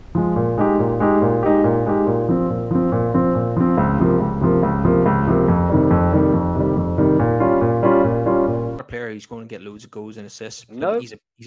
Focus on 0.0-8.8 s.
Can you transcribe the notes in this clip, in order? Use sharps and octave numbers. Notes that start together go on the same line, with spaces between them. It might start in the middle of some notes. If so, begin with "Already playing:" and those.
F3 G#3
A#2
G#3 D#4 G4
A#2
G#3 D#4 G4
A#2
G#3 D#4 G4
A#2
G#3 D#4 G4
A#2
F3 C4
A#2
F3 C4
A#2
F3 C4
A#2
F3 C4
C#2
C3 F3 A#3
C#2
C3 F3 A#3
C#2
C3 F3 A#3
C#2
C3 F3 A#3
F2
C3 D#3 G3
F2
C3 D#3 G3
F2
C3 D#3 G3
F2
C3 D#3 G3
A#2
G3 C#4 F4
A#2
G3 C#4 F4
A#2
G3 C#4 F4
A#2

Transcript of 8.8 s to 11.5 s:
a player who's going to get loads of goals and assists. No, he's a he's